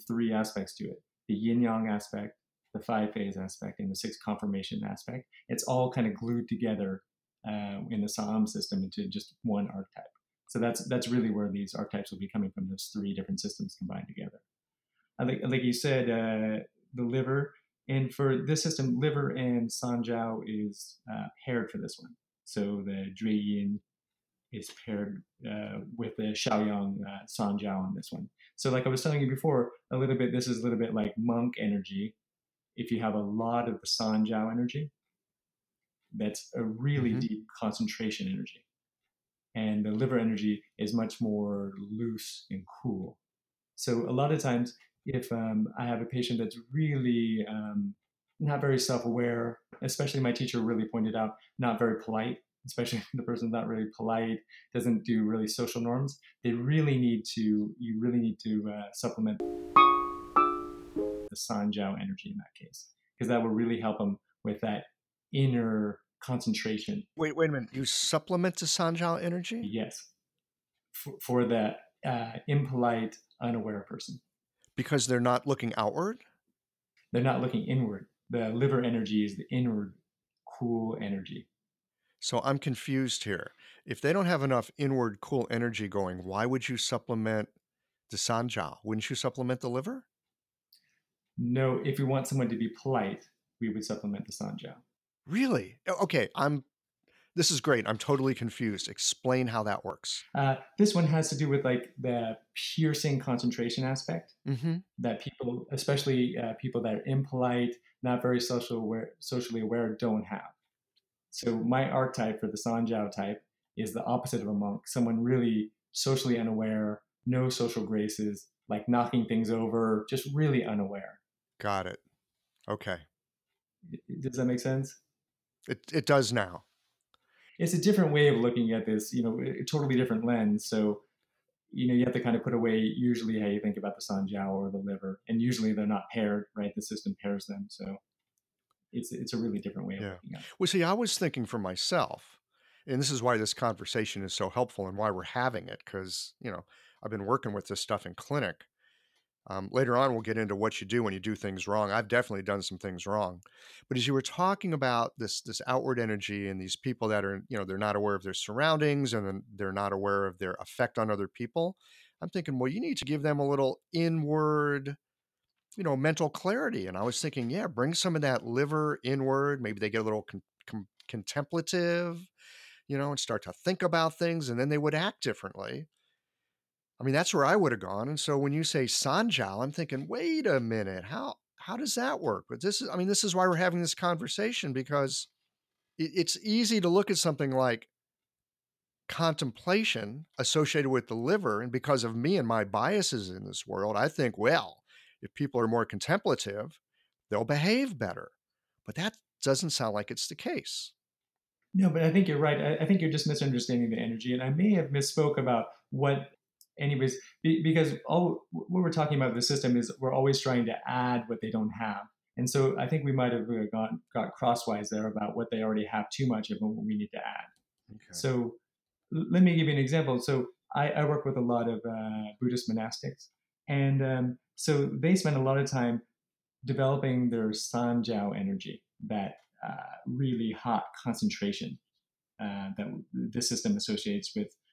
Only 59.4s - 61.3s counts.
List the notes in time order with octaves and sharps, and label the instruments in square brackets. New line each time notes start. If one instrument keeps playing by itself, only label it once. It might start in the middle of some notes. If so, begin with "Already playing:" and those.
Already playing: [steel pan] D4 F4 G#4
D4 F4 G#4 C#6 D#6
D4 F4 G#4 D6 E6
D#4 G#4 C5